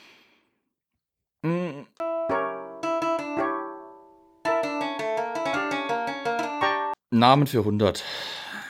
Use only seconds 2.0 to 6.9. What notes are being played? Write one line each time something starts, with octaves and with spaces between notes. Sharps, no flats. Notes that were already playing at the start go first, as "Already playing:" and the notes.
Already playing: E4
C#4 G4 A#4 C#5
E4
E4
D4
E4 G4 C#5
E4 A#4 E5 A5
D4
C#4
A3
A#3
E4
C#4
D4 G4 D5 F5
C#4
A#3
C#4
A#3
E4
D4
G4 D5 G5 A#5 C#6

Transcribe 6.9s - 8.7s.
Namen für 100.